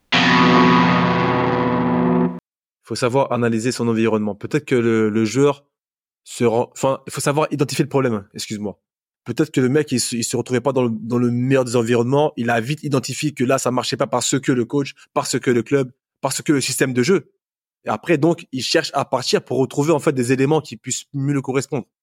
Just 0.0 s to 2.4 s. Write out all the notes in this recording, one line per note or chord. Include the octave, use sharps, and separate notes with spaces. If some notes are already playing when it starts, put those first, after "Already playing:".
F2 B2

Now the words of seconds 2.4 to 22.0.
il faut savoir analyser son environnement. Peut-être que le, joueur se rend, enfin, il faut savoir identifier le problème. Excuse-moi. Peut-être que le mec il se, se retrouvait pas dans le, dans le meilleur des environnements. Il a vite identifié que là ça marchait pas parce que le coach, parce que le club, parce que le système de jeu. Et après, donc, il cherche à partir pour retrouver en fait des éléments qui puissent mieux le correspondre.